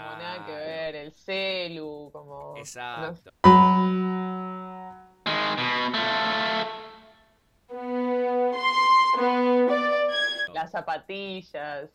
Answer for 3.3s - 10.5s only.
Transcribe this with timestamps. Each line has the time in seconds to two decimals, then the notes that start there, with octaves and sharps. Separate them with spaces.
3.44 F#3 B5
5.26 D#3 G#3
5.58 B2
5.94 A3 F4
7.72 B3
8.56 C6
9.18 B3
9.70 D5
10.12 G#6